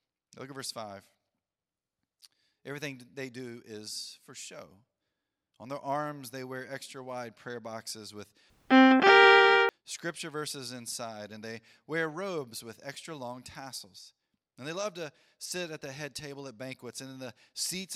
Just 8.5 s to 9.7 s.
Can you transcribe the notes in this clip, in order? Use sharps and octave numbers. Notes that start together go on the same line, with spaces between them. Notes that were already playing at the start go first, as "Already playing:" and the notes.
C4
G4 A#4